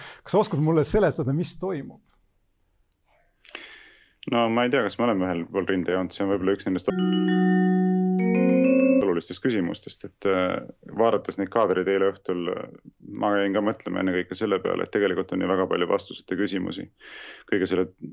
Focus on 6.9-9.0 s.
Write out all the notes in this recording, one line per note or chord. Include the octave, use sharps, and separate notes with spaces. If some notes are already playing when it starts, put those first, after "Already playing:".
Already playing: F#3 F4 F#4
D#4
D#4
F#3 F#4
A#3 A#4
C4 C5
C4 C5
C#4 C#5
C#4 C#5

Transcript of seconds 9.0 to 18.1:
olulistest küsimustest, et äh, vaadates neid kaadreid eile õhtul, ma jäin ka mõtlema ennekõike selle peale, et tegelikult on ju väga palju vastuseta küsimusi kõige selle